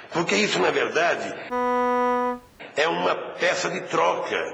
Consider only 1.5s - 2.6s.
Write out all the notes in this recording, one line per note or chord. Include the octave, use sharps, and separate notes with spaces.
B3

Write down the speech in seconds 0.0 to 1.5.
Porque isso, na verdade,